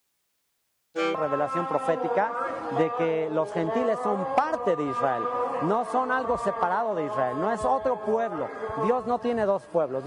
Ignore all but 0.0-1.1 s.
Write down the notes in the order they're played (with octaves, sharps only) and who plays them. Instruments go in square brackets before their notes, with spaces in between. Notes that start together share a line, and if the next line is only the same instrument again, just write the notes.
[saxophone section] E3 G3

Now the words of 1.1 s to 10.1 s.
revelación profética de que los gentiles son parte de Israel, no son algo separado de Israel, no es otro pueblo. Dios no tiene dos pueblos,